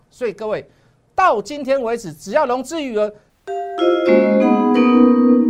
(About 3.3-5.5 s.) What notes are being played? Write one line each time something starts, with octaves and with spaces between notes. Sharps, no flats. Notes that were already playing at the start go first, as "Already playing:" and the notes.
G4 F5
E4 F4 C5 D#5
G#3 A#3 C#4 F#4 C5 D#5
B3 D#4 G#4 F#5 B5
A#3 B3 C#4 D#4 A#4 B4